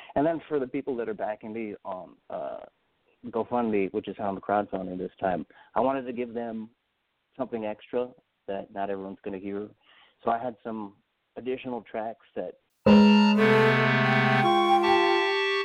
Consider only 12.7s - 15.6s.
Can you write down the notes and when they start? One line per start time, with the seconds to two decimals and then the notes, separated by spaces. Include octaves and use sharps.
12.86 G#3 B4 C#5 A5 A#5 F6
13.36 C3 A3 B3 A4
14.04 G5
14.44 F4 C#6
14.82 G4 A5 C#6